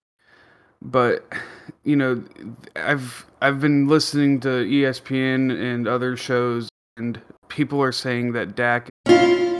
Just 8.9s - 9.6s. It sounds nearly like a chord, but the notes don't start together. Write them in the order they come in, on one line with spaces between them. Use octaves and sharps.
C#4 F4 E4